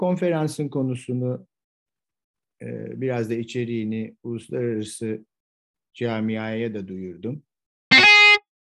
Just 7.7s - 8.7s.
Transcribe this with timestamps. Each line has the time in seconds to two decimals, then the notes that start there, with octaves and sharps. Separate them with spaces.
7.92 C4
7.98 F#4
8.04 G#4